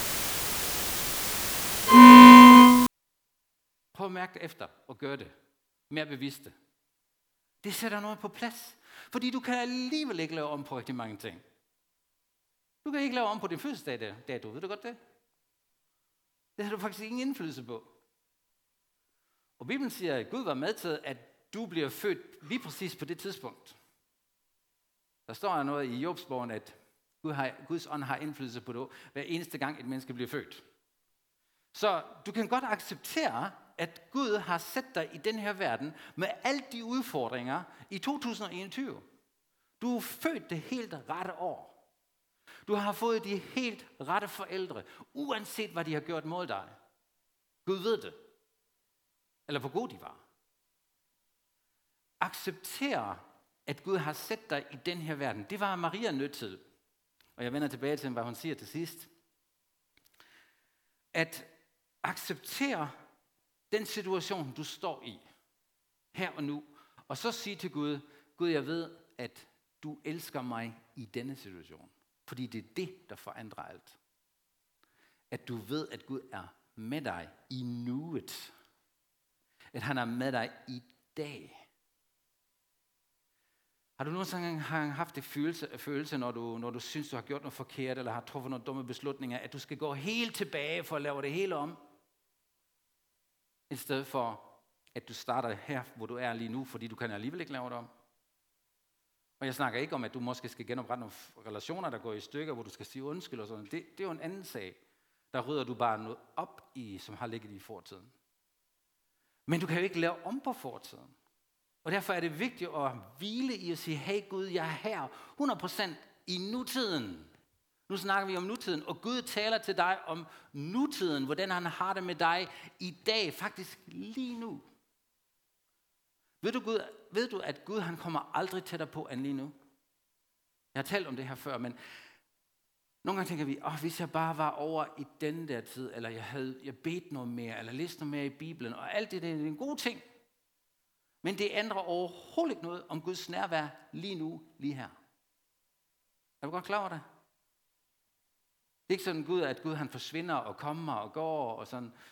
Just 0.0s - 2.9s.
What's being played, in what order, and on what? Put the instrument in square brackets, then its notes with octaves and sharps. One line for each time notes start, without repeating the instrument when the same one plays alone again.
[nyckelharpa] B3 C6